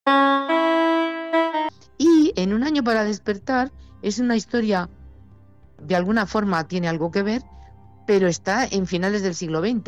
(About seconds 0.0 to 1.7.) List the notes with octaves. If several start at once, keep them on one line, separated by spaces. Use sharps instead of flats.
C#4
E4
E4
D#4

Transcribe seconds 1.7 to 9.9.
Y en un año para despertar es una historia de alguna forma tiene algo que ver, pero está en finales del siglo XX.